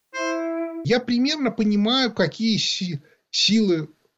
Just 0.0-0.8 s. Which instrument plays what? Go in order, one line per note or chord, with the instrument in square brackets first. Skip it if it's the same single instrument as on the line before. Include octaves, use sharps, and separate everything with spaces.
[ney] E4 [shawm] C5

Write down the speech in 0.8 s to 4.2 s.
Я примерно понимаю, какие силы